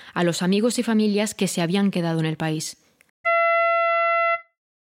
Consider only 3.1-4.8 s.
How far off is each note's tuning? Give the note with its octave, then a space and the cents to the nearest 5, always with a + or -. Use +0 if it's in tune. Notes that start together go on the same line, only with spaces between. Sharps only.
E5 +40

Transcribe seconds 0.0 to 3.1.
a los amigos y familias que se habían quedado en el país.